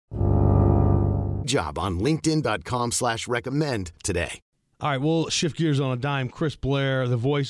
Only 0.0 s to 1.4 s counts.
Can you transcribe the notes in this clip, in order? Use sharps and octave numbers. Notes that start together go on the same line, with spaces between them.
G1 C#2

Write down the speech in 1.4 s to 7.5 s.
job on LinkedIn.com slash recommend today. All right, we'll shift gears on a dime. Chris Blair, the voice